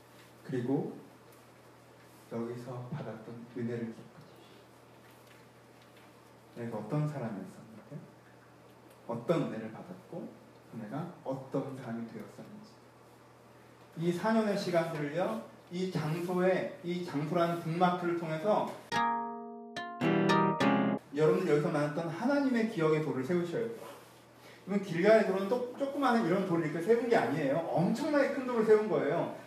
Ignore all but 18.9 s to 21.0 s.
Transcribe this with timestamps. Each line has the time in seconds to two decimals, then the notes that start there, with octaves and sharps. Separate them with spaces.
18.92 A#3 G#4 A#4
19.76 F4
20.01 B2 E3 G3
20.29 A#4 D5 D#5
20.60 C3 F3 G#3 C#4 D5